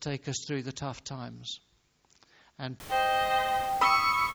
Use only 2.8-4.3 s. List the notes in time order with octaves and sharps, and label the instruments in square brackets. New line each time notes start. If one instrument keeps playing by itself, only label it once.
[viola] C5 D#5 [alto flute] G5
[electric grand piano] B5 D#6 E6 [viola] C#6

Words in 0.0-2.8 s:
take us through the tough times. And